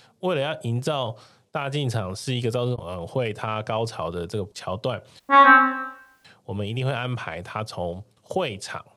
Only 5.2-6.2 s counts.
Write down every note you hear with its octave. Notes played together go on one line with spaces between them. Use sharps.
C#4
C4